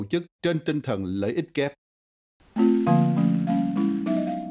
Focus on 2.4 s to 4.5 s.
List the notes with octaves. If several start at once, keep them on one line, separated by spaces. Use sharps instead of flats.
A3 C4 F4
D3 F3 A#3 F5
F3 A3 C#4
G3 A#3 C#4 F5
G#3 C#4 E4
F#3 B3 D#4 E5
D#5
F5